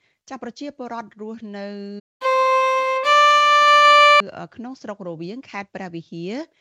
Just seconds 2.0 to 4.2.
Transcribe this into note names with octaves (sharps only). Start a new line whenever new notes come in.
C5
D5